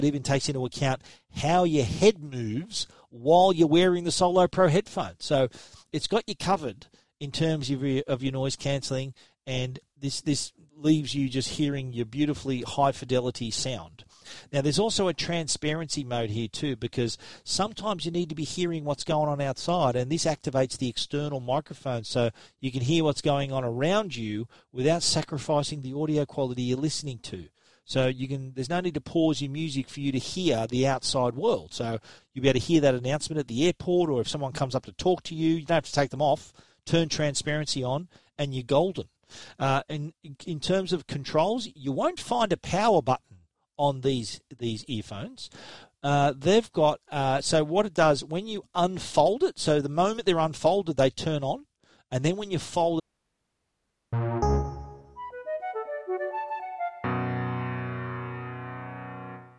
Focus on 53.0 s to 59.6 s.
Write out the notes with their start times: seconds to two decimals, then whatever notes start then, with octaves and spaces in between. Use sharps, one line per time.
54.13 A#2
54.42 C#2 G#4
55.17 B5
55.30 B4
55.45 D#5
55.61 F#5
55.74 A4
55.86 D5
56.06 F#4
56.18 D5
56.32 A5
56.48 A5
56.61 F#5
56.77 F5
57.04 F#2 B2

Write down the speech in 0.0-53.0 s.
It even takes into account how your head moves while you're wearing the Solo Pro headphones. So it's got you covered in terms of your, of your noise cancelling, and this this leaves you just hearing your beautifully high fidelity sound. Now, there's also a transparency mode here too, because sometimes you need to be hearing what's going on outside, and this activates the external microphone so you can hear what's going on around you without sacrificing the audio quality you're listening to. So you can. There's no need to pause your music for you to hear the outside world. So you'll be able to hear that announcement at the airport, or if someone comes up to talk to you, you don't have to take them off. Turn transparency on, and you're golden. Uh, in in terms of controls, you won't find a power button on these these earphones. Uh, they've got uh, so what it does when you unfold it. So the moment they're unfolded, they turn on, and then when you fold